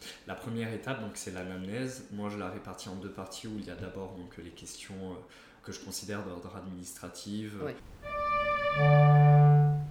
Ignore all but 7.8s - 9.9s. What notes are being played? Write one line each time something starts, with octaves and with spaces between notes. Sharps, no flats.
D5
D3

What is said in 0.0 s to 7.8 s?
La première étape, donc, c'est l'anamnèse. Moi, je la répartis en deux parties où il y a d'abord donc les questions que je considère d'ordre administratif.